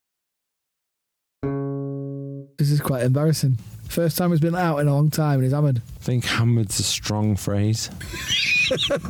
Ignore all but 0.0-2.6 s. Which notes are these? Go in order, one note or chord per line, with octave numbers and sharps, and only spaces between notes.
C#3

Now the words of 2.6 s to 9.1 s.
This is quite embarrassing. First time he's been out in a long time and he's hammered. I think hammered's a strong phrase.